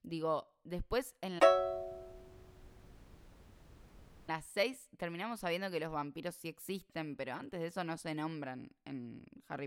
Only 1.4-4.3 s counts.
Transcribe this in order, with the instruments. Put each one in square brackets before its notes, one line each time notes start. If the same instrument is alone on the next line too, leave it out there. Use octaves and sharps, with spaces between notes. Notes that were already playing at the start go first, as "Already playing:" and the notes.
[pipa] F#4 C#5 E5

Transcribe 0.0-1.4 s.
Digo, Después, en